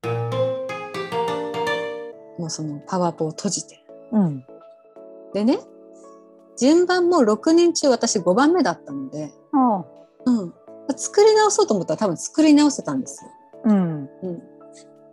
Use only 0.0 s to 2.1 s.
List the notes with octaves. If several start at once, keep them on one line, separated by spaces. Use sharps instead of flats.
A#2
C4
G#4
G4
A#3
D4
A#3
D5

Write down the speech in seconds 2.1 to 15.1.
もうそのパワーポを閉じて。うん。でね、順番も6人中私5番目だったので、うん。作り直そうと思ったら多分作り直せたんですよ。うん。うん。